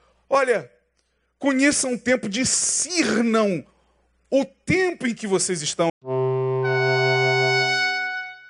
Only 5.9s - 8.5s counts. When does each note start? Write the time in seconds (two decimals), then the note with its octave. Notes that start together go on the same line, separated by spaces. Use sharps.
6.04 C3
6.65 F#5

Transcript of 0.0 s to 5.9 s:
Olha, conheçam o tempo, discernam o tempo em que vocês estão,